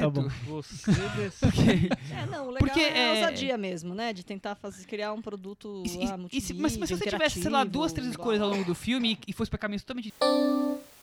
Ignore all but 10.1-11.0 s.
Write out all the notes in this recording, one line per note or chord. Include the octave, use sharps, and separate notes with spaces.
C4 D4 D5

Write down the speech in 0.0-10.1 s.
Tá bom. Você decide. É, não, o legal Porque, é a é- ousadia mesmo, né? De tentar fazer, criar um produto E ah, e se- mas, mas se você tivesse, sei lá, duas, três escolhas ao longo do filme e, e fosse pra caminhos totalmente